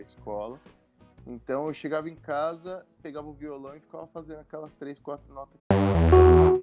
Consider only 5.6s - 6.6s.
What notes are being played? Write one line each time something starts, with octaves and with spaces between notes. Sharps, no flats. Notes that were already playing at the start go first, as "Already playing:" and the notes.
G2
E2
F#4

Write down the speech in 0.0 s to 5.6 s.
escola. Então eu chegava em casa, pegava o violão e ficava fazendo aquelas três, quatro notas